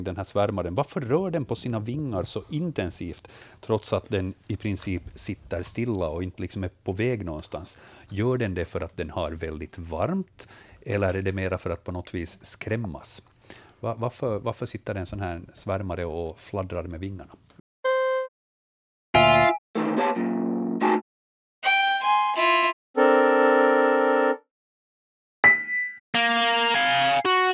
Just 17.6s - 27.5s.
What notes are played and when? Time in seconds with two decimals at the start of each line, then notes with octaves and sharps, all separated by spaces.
17.84 C5
19.15 D2 A#2 F4 E5 G#5
19.75 D#3 E3 A3
19.97 B3 G4 C#5 D#5 A5
20.16 F#2 A#2
20.81 A3 D#4 F#4 G4 G#5 A5
21.64 G5
22.02 G#5 C6
22.36 E4 F4
22.97 C4 D4 A4 A#4
25.44 B6
26.15 A#3
26.75 F5 G#5
27.25 F#4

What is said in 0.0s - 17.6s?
den här svärmaren. Varför rör den på sina vingar så intensivt, trots att den i princip sitter stilla och inte liksom är på väg någonstans? Gör den det för att den har väldigt varmt, eller är det mera för att på något vis skrämmas? Varför, varför sitter en sån här svärmare och fladdrar med vingarna?